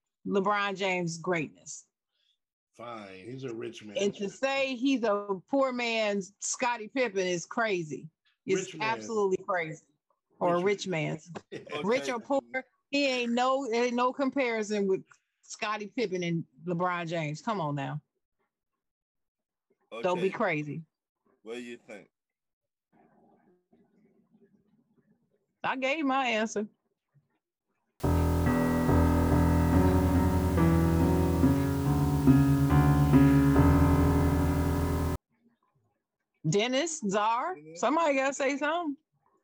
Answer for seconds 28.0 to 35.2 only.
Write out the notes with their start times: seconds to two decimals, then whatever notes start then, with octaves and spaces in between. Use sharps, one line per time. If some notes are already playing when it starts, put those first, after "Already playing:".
28.03 E1
28.46 E2
28.88 E1
29.31 E1
29.73 F#2
30.15 F#2
30.57 E3
31.00 F#2
31.43 C#3
31.85 D2
32.27 C#3
32.70 D2
33.13 C#3
33.55 E1